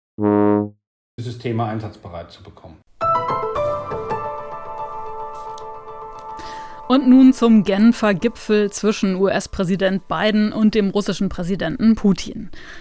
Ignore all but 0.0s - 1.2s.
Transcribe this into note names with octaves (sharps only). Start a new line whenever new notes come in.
G#2